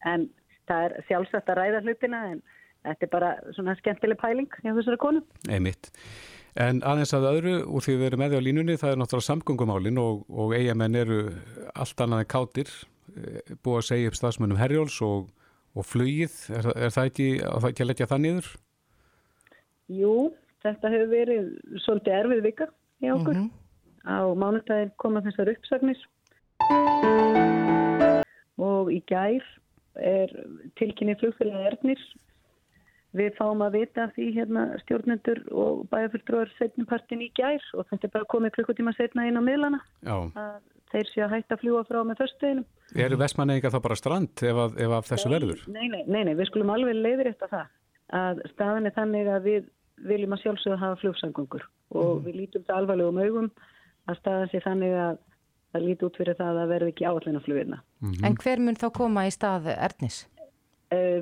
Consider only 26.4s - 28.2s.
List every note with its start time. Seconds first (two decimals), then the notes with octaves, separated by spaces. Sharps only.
26.60 A5
26.70 D4 B5
26.87 A5
27.03 A3 B5
27.18 A5
27.35 E3 F#5
27.68 E3
28.00 D4 E5